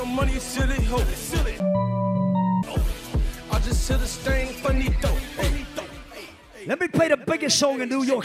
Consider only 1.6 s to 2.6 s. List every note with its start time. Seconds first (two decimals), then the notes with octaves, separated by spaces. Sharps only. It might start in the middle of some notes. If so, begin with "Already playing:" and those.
Already playing: F#3 D5
1.75 A#2 B5
2.15 C#3 B5
2.35 A#5